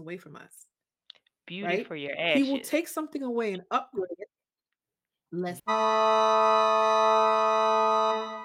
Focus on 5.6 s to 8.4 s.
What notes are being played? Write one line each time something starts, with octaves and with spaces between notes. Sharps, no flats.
A3 B5 D#6